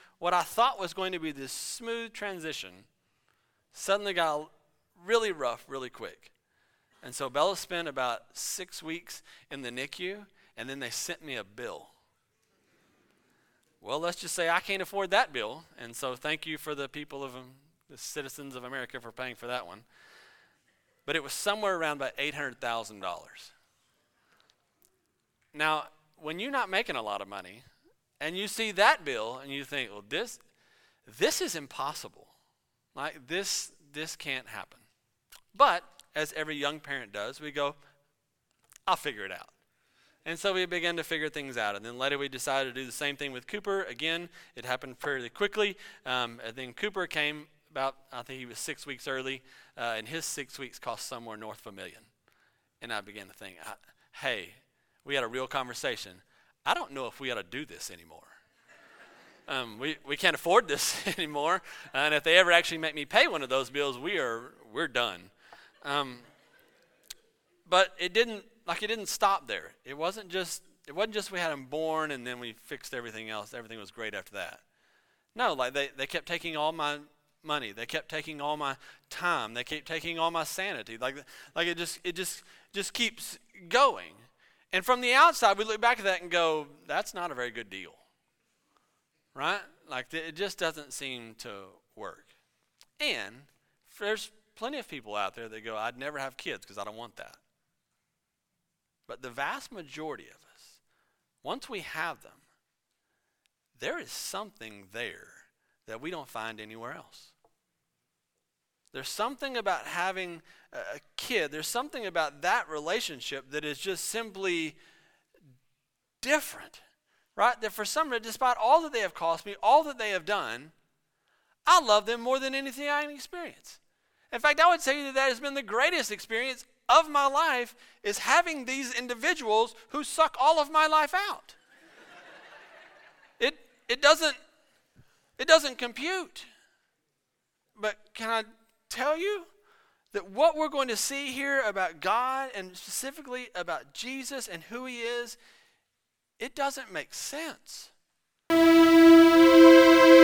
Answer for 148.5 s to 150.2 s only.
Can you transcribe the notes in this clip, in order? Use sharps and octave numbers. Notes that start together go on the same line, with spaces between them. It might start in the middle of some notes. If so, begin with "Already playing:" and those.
Already playing: E4
C5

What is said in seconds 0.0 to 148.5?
what I thought was going to be this smooth transition suddenly got really rough really quick. And so Bella spent about six weeks in the NICU, and then they sent me a bill. Well, let's just say I can't afford that bill, and so thank you for the people of um, the citizens of America for paying for that one. But it was somewhere around about eight hundred thousand dollars. Now, when you're not making a lot of money, and you see that bill, and you think, well, this, this is impossible. Like this, this can't happen. But, as every young parent does, we go, I'll figure it out. And so we began to figure things out. And then later we decided to do the same thing with Cooper. Again, it happened fairly quickly. Um, and then Cooper came about, I think he was six weeks early, uh, and his six weeks cost somewhere north of a million. And I began to think, hey, we had a real conversation. I don't know if we ought to do this anymore. Um, we, we can't afford this anymore. And if they ever actually make me pay one of those bills, we are, we're done. Um, but it didn't like it didn't stop there. It wasn't just it wasn't just we had him born and then we fixed everything else. Everything was great after that. No, like they, they kept taking all my money. They kept taking all my time. They kept taking all my sanity. Like like it just it just just keeps going. And from the outside, we look back at that and go, that's not a very good deal. Right? Like it just doesn't seem to work. And there's plenty of people out there that go, I'd never have kids because I don't want that. But the vast majority of us, once we have them, there is something there that we don't find anywhere else. There's something about having a kid, there's something about that relationship that is just simply different, right? That for some reason, despite all that they have cost me, all that they have done, I love them more than anything I can experience. In fact, I would say that that has been the greatest experience of my life is having these individuals who suck all of my life out. it, it, doesn't, it doesn't compute. But can I tell you that what we're going to see here about God and specifically about Jesus and who he is, it doesn't make sense.